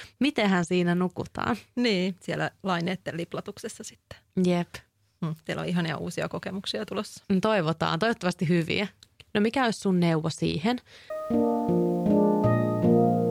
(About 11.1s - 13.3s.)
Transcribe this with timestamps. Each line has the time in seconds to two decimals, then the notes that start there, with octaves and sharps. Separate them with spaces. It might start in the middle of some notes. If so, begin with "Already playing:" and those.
Already playing: D#5
11.30 A#3 D4
11.68 F3
12.06 G#3 D4
12.44 A#2 D#5
12.82 F3 A#3